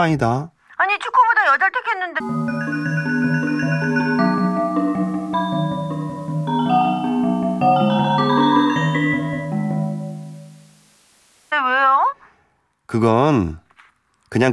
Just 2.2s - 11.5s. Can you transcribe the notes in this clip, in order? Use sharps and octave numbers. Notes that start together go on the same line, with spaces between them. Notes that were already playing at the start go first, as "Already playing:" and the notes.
Already playing: A#3 D#6
D#3
D#3 F#6
G#6
D4
F#6
D#3 G#6
F#6
B3 G#6
D#3 F#6
G#6
D4 F#6
D#3 G#6
F#6
B3 G#6
B3 F#6
F#3 D6
F#3
F#3
D4
F#3
F#3
F#3 B5
D#3
D#3
D4
D#3
D#3
B3 A#5
G#5
F#3 F#5
F#3 G#5
B3
F#3
F#3
D3 F#5
G#3 G#5
A#5
D3
A#5
B3 D6
B5
D4 A#5
D4 B5
G#6
D#3 A#6
D4 B6
D#3
D#3
G#3
D#3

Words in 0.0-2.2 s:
아니다. 아니, 축구보다 여자를 택했는데